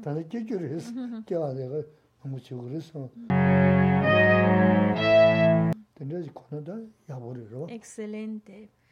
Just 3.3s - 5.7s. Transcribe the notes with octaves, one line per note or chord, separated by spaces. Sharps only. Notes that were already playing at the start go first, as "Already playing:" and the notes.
Already playing: F#2 C#3 F#3
G#2 F#3 D#5
A2 E3 E5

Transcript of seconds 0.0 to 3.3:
다나 깨주랬어. 개하다가 너무 죽으랬어.